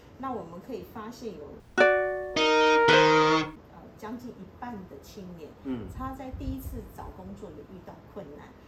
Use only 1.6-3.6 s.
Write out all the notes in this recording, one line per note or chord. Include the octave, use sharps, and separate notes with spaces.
F#4 D5
D#4 A#4
D#3 B4 C5